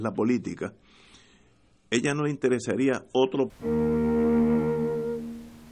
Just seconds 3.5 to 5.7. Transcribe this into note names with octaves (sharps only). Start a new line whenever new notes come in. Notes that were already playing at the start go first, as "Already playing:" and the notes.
D#2 A#4